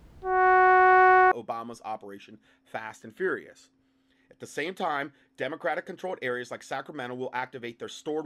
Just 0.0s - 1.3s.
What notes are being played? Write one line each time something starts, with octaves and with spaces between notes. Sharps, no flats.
F#4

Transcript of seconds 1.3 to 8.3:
Obama's Operation Fast and Furious. At the same time, Democratic controlled areas like Sacramento will activate their stored